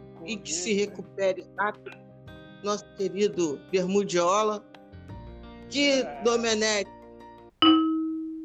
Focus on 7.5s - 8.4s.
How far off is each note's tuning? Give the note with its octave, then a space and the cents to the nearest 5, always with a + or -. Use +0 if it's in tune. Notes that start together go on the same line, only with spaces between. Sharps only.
D#4 +45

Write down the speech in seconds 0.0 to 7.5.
e que se recupere rápido. Nosso querido Bermudiola, que é. Domenech